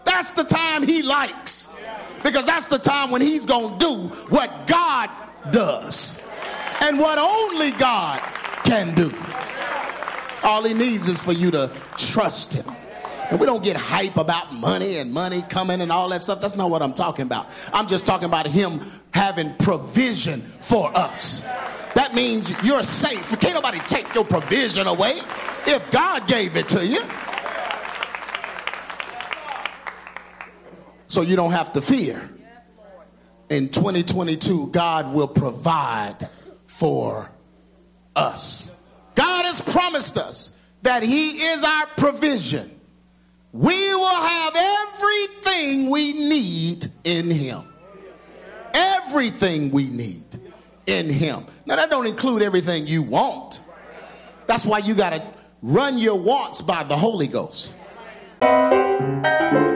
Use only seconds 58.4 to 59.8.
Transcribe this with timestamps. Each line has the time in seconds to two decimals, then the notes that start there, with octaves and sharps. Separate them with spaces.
58.41 C4 B4 D#5 E5 F#5
58.71 G4 C5 F#5
58.99 C#3
59.24 D#5 F#5 A#5 G6 A#6
59.40 E4 F#5 G5
59.51 D3 F4 G#4 A4 C5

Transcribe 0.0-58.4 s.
That's the time he likes because that's the time when he's going to do what God does and what only God can do. All he needs is for you to trust him. And we don't get hype about money and money coming and all that stuff. That's not what I'm talking about. I'm just talking about him having provision for us. That means you're safe. Can't nobody take your provision away if God gave it to you. So you don't have to fear. In 2022, God will provide for us. God has promised us that He is our provision. We will have everything we need in Him. Everything we need in Him. Now, that don't include everything you want. That's why you got to run your wants by the Holy Ghost.